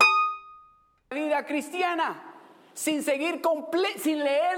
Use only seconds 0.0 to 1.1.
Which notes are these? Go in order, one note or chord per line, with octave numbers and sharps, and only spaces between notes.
D#6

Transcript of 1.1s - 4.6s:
vida cristiana, sin seguir sin leer